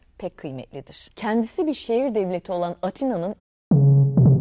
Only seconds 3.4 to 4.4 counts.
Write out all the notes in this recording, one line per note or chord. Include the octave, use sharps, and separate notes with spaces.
C#3
B2
C3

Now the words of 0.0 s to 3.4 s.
Pek kıymetlidir. Kendisi bir şehir devleti olan Atina'nın